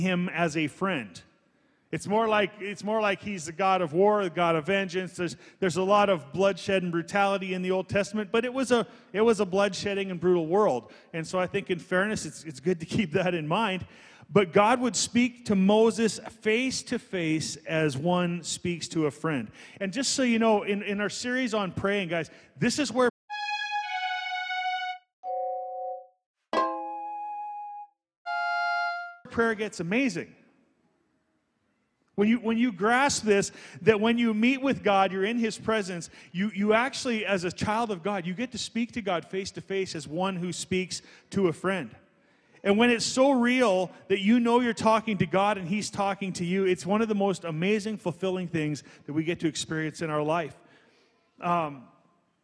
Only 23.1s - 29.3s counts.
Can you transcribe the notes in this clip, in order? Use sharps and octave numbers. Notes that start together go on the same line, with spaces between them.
G#5
F#5
C5 C#5 F#5
E4 C5 G#5
F5 G#5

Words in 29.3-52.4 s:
prayer gets amazing. When you, when you grasp this, that when you meet with God, you're in His presence, you, you actually, as a child of God, you get to speak to God face to face as one who speaks to a friend. And when it's so real that you know you're talking to God and He's talking to you, it's one of the most amazing, fulfilling things that we get to experience in our life. Um,